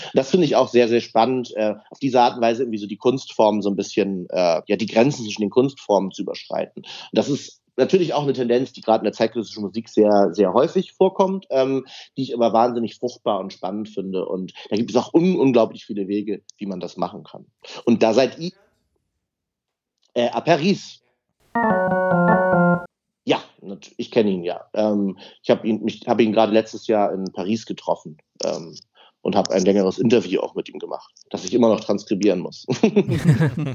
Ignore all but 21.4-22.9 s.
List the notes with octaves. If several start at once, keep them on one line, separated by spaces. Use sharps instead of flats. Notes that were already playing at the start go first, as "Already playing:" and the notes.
A#3
A3
F#3
F#3
F3
A3
F#3
F3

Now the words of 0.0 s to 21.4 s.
Das finde ich auch sehr, sehr spannend, äh, auf diese Art und Weise irgendwie so die Kunstformen so ein bisschen, äh, ja, die Grenzen zwischen den Kunstformen zu überschreiten. Und das ist natürlich auch eine Tendenz, die gerade in der zeitgenössischen Musik sehr, sehr häufig vorkommt, ähm, die ich aber wahnsinnig fruchtbar und spannend finde. Und da gibt es auch un unglaublich viele Wege, wie man das machen kann. Und da seid ihr äh, à Paris.